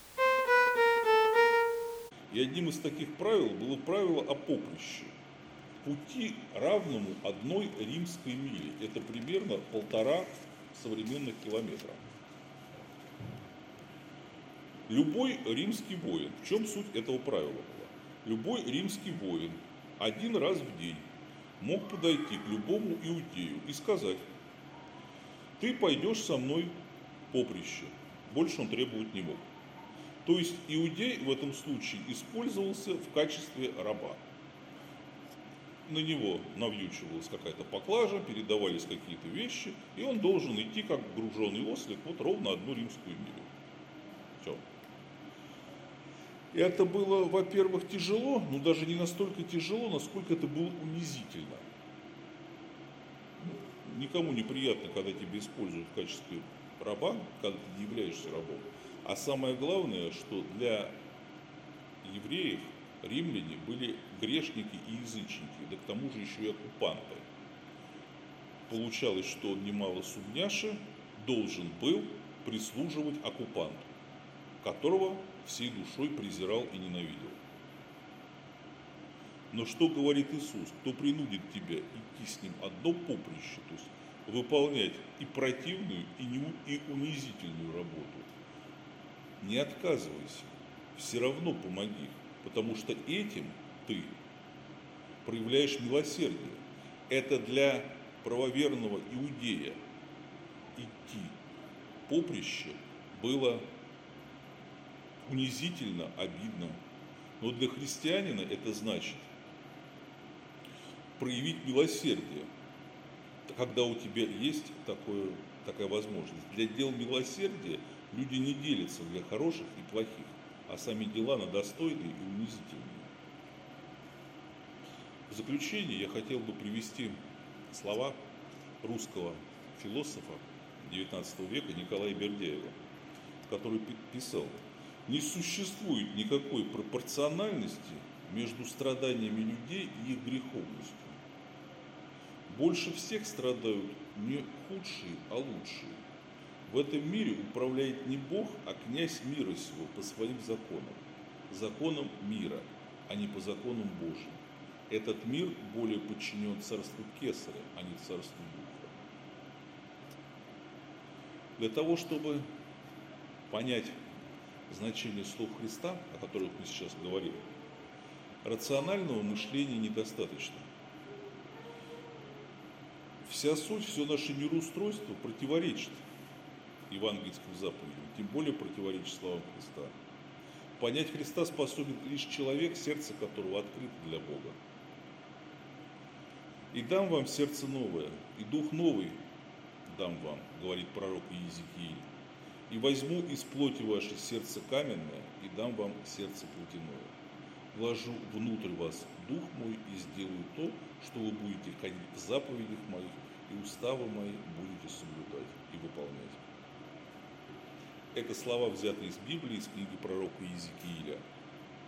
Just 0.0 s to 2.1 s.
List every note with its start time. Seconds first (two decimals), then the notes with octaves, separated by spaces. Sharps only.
0.18 C5
0.47 B4
0.77 A#4
1.05 A4
1.35 A#4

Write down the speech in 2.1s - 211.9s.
И одним из таких правил было правило о поприще. Пути равному одной римской мили. Это примерно полтора современных километров. Любой римский воин, в чем суть этого правила была? Любой римский воин один раз в день мог подойти к любому иудею и сказать, ты пойдешь со мной поприще. Больше он требовать не мог. То есть иудей в этом случае использовался в качестве раба на него навьючивалась какая-то поклажа, передавались какие-то вещи, и он должен идти как груженный ослик вот ровно одну римскую милю. Все. И это было, во-первых, тяжело, но даже не настолько тяжело, насколько это было унизительно. Никому неприятно, когда тебя используют в качестве раба, когда ты не являешься рабом. А самое главное, что для евреев римляне были грешники и язычники, да к тому же еще и оккупанты. Получалось, что немало сумняши должен был прислуживать оккупанту, которого всей душой презирал и ненавидел. Но что говорит Иисус? Кто принудит тебя идти с ним одно поприще, то есть выполнять и противную, и, не, и унизительную работу, не отказывайся, все равно помоги. Потому что этим ты проявляешь милосердие. Это для правоверного иудея идти поприще было унизительно, обидно. Но для христианина это значит проявить милосердие, когда у тебя есть такое, такая возможность. Для дел милосердия люди не делятся для хороших и плохих а сами дела на достойные и унизительные. В заключение я хотел бы привести слова русского философа XIX века Николая Бердяева, который писал, не существует никакой пропорциональности между страданиями людей и их греховностью. Больше всех страдают не худшие, а лучшие. В этом мире управляет не Бог, а князь мира сего по своим законам. Законам мира, а не по законам Божьим. Этот мир более подчинен царству Кесаря, а не царству Духа. Для того, чтобы понять значение слов Христа, о которых мы сейчас говорим, рационального мышления недостаточно. Вся суть, все наше мироустройство противоречит евангельским заповедям, тем более противоречит словам Христа. Понять Христа способен лишь человек, сердце которого открыто для Бога. «И дам вам сердце новое, и дух новый дам вам», говорит пророк Иезекииль. «И возьму из плоти ваше сердце каменное, и дам вам сердце плотяное. Вложу внутрь вас дух мой и сделаю то, что вы будете ходить в заповедях моих, и уставы мои будете соблюдать и выполнять». Это слова взяты из Библии, из книги пророка Иезекииля.